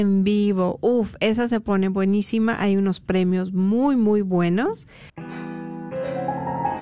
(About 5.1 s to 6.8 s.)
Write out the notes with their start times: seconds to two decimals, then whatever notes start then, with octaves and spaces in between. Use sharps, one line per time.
5.18 E3 G3 B3
5.91 C#3 F3 A3 C4 E4 C5
6.04 C#5
6.16 F#5
6.28 G#5
6.38 A5
6.47 A#5
6.56 A5
6.65 D#3 G#3 C4 D#4 F#4 G#5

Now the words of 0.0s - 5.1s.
en vivo. Uf, esa se pone buenísima. Hay unos premios muy muy buenos.